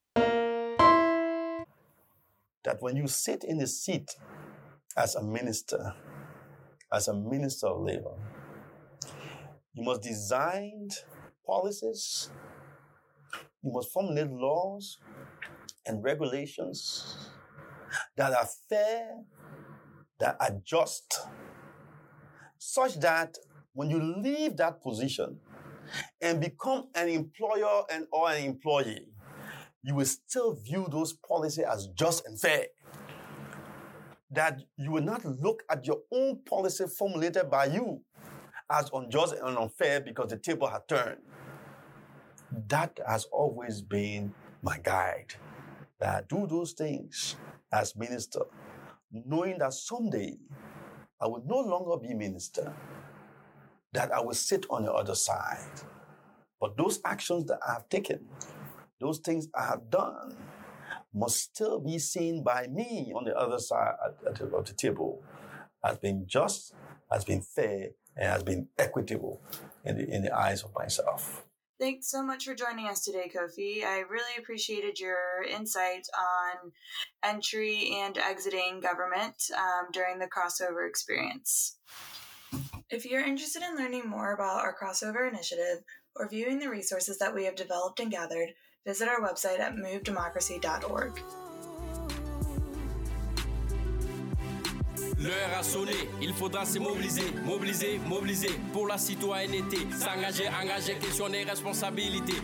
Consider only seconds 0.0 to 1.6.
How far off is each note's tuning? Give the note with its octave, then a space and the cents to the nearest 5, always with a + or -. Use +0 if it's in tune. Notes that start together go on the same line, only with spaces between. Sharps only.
A#3 +0 F5 -10
E4 +0 C6 +0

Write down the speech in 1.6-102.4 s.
that when you sit in the seat as a minister, as a minister of labor, you must design policies, you must formulate laws and regulations that are fair, that are just, such that when you leave that position and become an employer and or an employee, you will still view those policies as just and fair. That you will not look at your own policy formulated by you as unjust and unfair because the table had turned. That has always been my guide. That I do those things as minister, knowing that someday I will no longer be minister, that I will sit on the other side. But those actions that I have taken, those things I have done, must still be seen by me on the other side of the table as being just, as being fair, and has been equitable in the, in the eyes of myself. Thanks so much for joining us today, Kofi. I really appreciated your insight on entry and exiting government um, during the crossover experience. If you're interested in learning more about our crossover initiative or viewing the resources that we have developed and gathered, visit our website at movedemocracy.org. L'heure a sonné, il faudra se mobiliser, mobiliser, mobiliser pour la citoyenneté. S'engager, engager, questionner responsabilité.